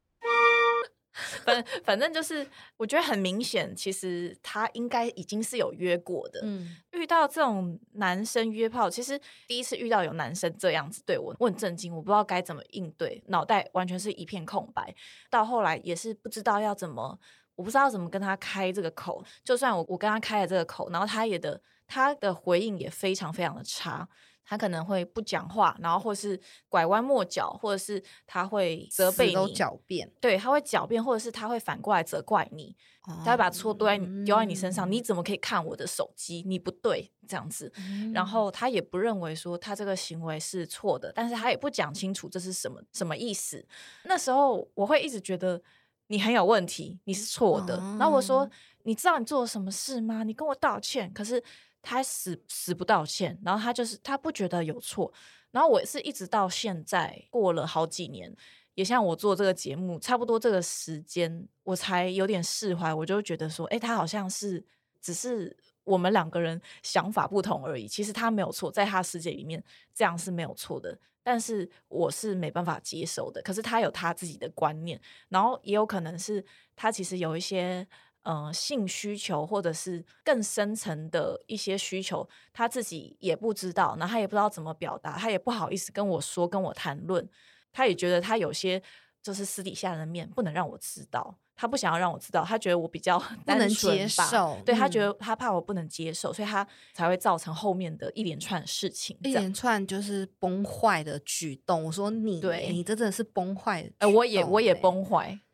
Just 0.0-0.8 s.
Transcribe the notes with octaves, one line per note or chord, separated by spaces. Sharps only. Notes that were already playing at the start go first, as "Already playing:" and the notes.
A#4 D6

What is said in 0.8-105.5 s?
反反正就是，我觉得很明显，其实他应该已经是有约过的。嗯，遇到这种男生约炮，其实第一次遇到有男生这样子对我，我很震惊，我不知道该怎么应对，脑袋完全是一片空白。到后来也是不知道要怎么。我不知道怎么跟他开这个口，就算我我跟他开了这个口，然后他也的他的回应也非常非常的差，他可能会不讲话，然后或是拐弯抹角，或者是他会责备你，狡辩，对，他会狡辩，或者是他会反过来责怪你，他会把错丢在丢在你身上，你怎么可以看我的手机？你不对这样子，然后他也不认为说他这个行为是错的，但是他也不讲清楚这是什么什么意思。那时候我会一直觉得。你很有问题，你是错的。哦然后我说，你知道你做了什么事吗？你跟我道歉。可是他死死不道歉，然后他就是他不觉得有错。然后我是一直到现在过了好几年，也像我做这个节目，差不多这个时间，我才有点释怀。我就觉得说，哎，他好像是只是我们两个人想法不同而已。其实他没有错，在他世界里面这样是没有错的。但是我是没办法接受的。可是他有他自己的观念，然后也有可能是他其实有一些。呃，性需求或者是更深层的一些需求，他自己也不知道，然后他也不知道怎么表达，他也不好意思跟我说、跟我谈论，他也觉得他有些就是私底下的面不能让我知道，他不想要让我知道，他觉得我比较不能接受对他嗯觉得他怕我不能接受，所以他才会造成后面的一连串事情。一连串就是崩坏的举动。我说你，对你这真的是崩坏的呃，我也我也欸，崩坏，